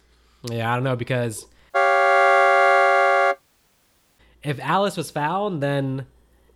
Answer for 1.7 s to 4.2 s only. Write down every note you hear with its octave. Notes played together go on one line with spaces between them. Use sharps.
G4 C#5 F5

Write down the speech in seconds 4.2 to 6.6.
if Alice was found, then